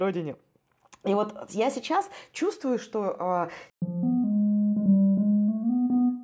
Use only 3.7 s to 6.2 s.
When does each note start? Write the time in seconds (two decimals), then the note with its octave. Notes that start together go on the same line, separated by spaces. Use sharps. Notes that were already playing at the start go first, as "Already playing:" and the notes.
3.82 F3
4.03 B3
4.24 G#3
4.76 G#3
4.86 G3
5.17 G#3
5.48 A3
5.63 A#3
5.69 B3
5.90 B3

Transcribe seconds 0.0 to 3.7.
родине. И вот я сейчас чувствую, что